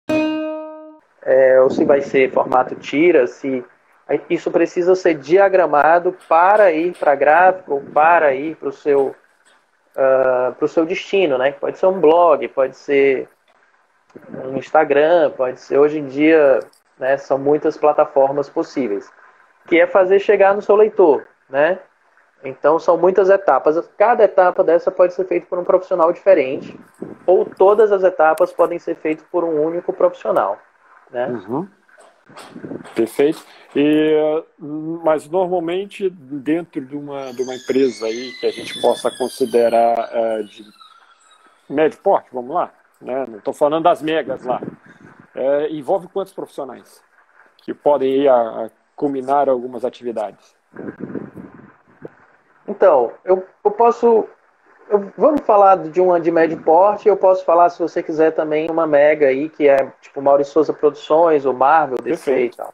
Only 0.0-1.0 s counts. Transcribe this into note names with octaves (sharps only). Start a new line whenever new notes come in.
D#4